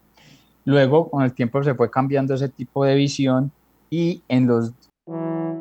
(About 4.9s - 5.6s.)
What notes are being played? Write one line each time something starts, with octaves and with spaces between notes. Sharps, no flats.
E3 F#3